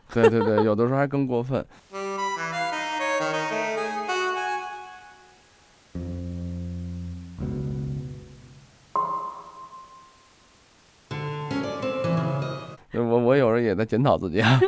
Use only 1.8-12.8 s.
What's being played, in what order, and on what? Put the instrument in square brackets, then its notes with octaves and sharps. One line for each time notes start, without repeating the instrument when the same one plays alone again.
[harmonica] G3
B5
E3
F5
D#4
C#5
D#3
D#4
A3
G#4
F#4
G#5
[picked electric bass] F2
F#1 C#2 B2
[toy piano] C6
[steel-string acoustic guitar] D3
C#4
D5
C4
E3
C#3
D#5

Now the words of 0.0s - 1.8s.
对对对，有的时候还更过分。